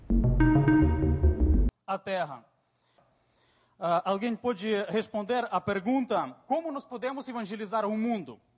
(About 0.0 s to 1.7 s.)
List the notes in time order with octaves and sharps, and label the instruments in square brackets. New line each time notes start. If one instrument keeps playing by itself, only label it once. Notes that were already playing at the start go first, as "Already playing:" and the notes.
[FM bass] F#1
B2
D#4
C#3
D#4
D#2
D#2
D2
B1
G1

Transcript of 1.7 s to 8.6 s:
à terra. Uh, alguém pode responder a pergunta: como nós podemos evangelizar o mundo?